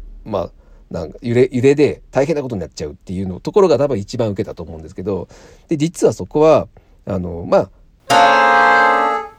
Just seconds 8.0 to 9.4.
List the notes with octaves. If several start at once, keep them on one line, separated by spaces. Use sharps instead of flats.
A#3 C#4 D4 G#4 A4 C5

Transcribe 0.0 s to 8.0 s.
まあ、なんか揺れ、揺れで大変なことになっちゃうっていうのところが多分一番受けたと思うんですけど、で、実はそこは、あの、まあ、